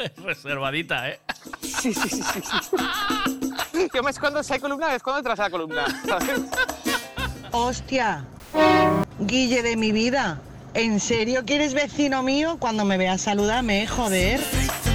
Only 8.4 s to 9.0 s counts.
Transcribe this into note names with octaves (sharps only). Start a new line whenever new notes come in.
G2 E3 G3 D#4 F#4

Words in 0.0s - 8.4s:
Reservadita, ¿eh? Sí, sí, sí, sí. sí. Yo me escondo si hay columna, me escondo detrás de la columna. ¿sabes? Hostia,